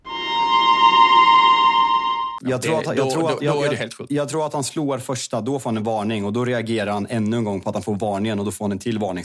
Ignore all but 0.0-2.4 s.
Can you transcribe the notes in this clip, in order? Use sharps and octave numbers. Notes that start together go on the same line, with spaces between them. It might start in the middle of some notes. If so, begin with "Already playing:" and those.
A#5 C6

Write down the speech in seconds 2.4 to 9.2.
Jag tror, att, han slår första, då får han en varning och då reagerar han ännu en gång på att han får varningen och då får han en till varning.